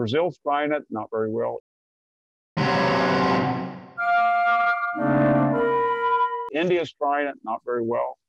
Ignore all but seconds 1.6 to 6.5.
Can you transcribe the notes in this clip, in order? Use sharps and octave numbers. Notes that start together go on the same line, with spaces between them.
C3 F#3
F5 D6 F6
C#3 A3 A#3 C4 D4 D#4
A#4 B5